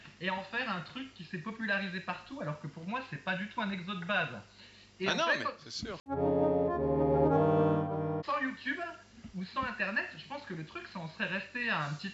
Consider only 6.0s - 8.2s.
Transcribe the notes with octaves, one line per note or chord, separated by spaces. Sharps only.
F2 C#3 C#4
D#4
D#4
D#2 C#3 F4
D#4
C#4
D#4
G2 D#3 C#4
A#3
A#3
G2 D#3 G3